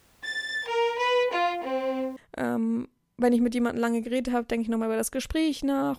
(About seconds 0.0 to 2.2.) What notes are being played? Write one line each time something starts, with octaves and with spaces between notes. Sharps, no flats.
A6
A#4
B4
F4
C4